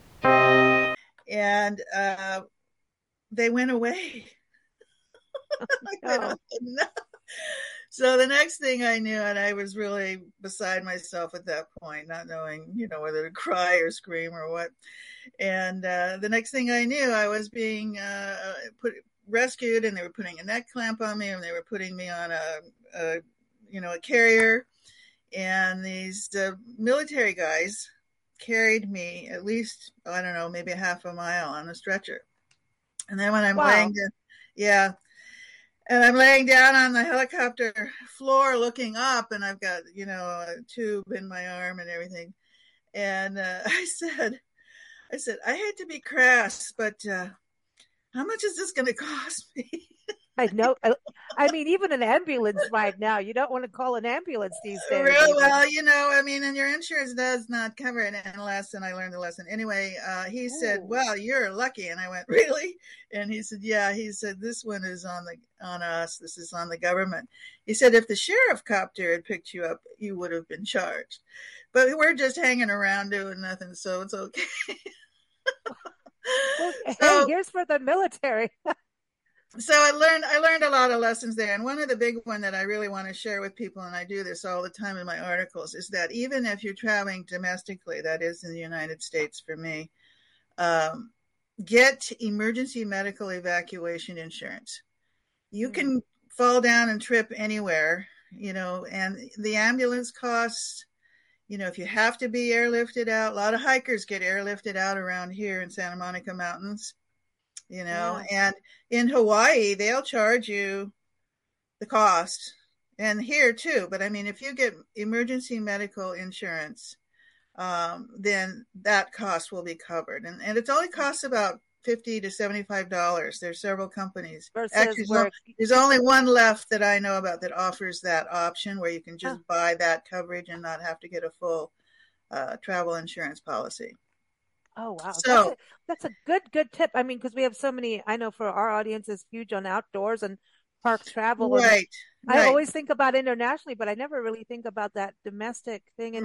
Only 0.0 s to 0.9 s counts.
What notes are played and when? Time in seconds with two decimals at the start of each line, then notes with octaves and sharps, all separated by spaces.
0.25 C3 C4 D#5